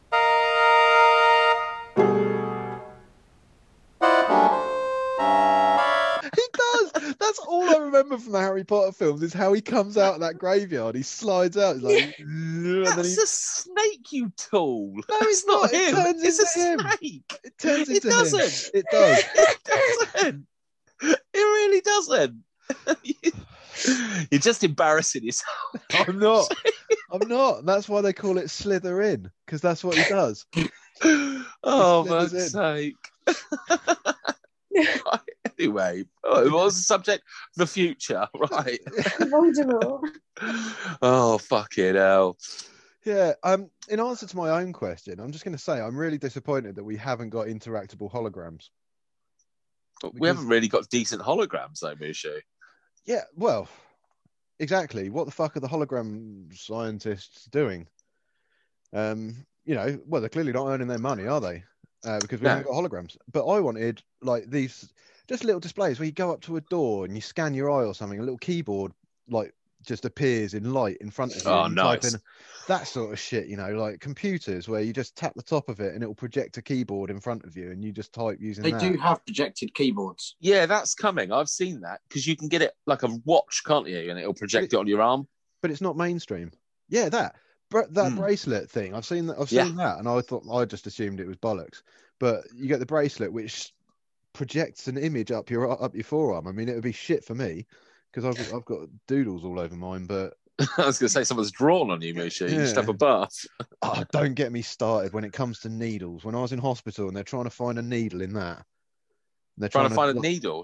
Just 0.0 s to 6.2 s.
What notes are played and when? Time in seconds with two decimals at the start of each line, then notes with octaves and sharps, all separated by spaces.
0.12 A#4 D#5 F5 A#5
1.96 B2 G3 A3 G#4
4.02 E4 F4 C5 D5 D#5 F#5
4.29 F#3 G3 A3 A#3 C#4 D4
4.51 C5
5.18 G2 C#4 E5 A#5
5.77 C#5 D5 E5 F5 B5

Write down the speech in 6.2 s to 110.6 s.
He does. That's all I remember from the Harry Potter films is how he comes out of that graveyard. He slides out. He's like, and then That's he a snake, you tool. No, it's not not. It him. turns It's a him. snake. it turns into him. doesn't. It does. It doesn't. It really doesn't. You're just embarrassing yourself. I'm not. I'm not. That's why they call it Slytherin because that's what he does. oh, It for slithers sake. anyway, oh, what was the subject? The future, right? Voldemort. oh, fucking hell. Yeah. Um. In answer to my own question, I'm just going to say I'm really disappointed that we haven't got interactable holograms. We Because- haven't really got decent holograms, though, Mushu. Yeah. Well, exactly. What the fuck are the hologram scientists doing? Um. You know, well, they're clearly not earning their money, are they? Uh, because we No. haven't got holograms. But I wanted like these just little displays where you go up to a door and you scan your eye or something. A little keyboard like just appears in light in front of you. Oh, and you type nice. in that sort of shit, you know, like computers where you just tap the top of it and it will project a keyboard in front of you and you just type using They that. do have projected keyboards. Yeah, that's coming. I've seen that because you can get it like a watch, can't you? And it'll project it on your arm. but it's not mainstream. Yeah, that Bra- that Hmm. bracelet thing. I've seen that. I've Yeah. seen that, and I thought I just assumed it was bollocks. But you get the bracelet which projects an image up your up your forearm. I mean, it would be shit for me because I've got, I've got doodles all over mine. But I was going to say someone's drawn on you, Mushu. You just Yeah. have a bath. oh, don't get me started when it comes to needles. When I was in hospital and they're trying to find a needle in that, they're Trying to find a needle.